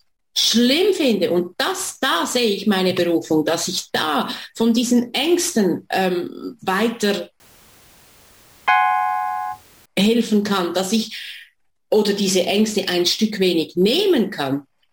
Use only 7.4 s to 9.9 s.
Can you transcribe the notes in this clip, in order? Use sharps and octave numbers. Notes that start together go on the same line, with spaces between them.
F#5 G#5 C6